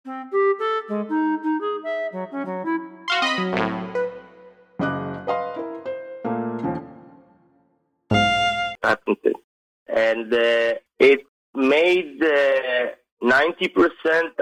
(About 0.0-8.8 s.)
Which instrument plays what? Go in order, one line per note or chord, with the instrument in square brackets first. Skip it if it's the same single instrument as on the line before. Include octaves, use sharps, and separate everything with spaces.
[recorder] C4
G4
A4
G#3
D#4
D#4
G#4
E5
F#3
C#4
F#3
E4
[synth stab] F#4 F5 C6
[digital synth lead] C4 [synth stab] D#5 B5
[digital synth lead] F#3
[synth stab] C2 A2
[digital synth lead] B4
[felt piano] F#1 C#3 D#5 D6 F#6
B4 D#5 F5 C6
E4 A#4
C5
A#2 A3 A#3
D#2 F3 C#4
[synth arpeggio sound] B1 G#2 [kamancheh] F5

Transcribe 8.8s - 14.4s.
patented, and uh, it made uh, ninety percent